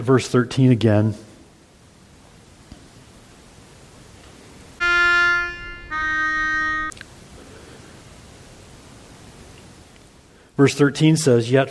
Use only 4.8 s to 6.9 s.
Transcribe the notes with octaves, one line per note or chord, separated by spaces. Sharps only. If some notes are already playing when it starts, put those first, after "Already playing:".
Already playing: F4
D#4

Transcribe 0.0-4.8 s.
verse 13 again.